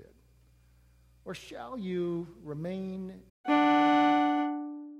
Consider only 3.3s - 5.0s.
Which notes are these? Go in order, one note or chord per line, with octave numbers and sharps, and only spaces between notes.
D4 F#5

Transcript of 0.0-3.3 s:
did? Or shall you remain